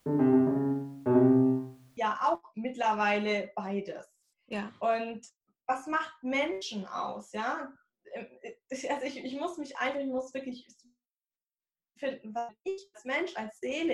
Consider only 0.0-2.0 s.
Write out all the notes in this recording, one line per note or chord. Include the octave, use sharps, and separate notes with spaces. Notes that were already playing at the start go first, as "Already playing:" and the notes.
D3
C3
C3
C#3
B2
C3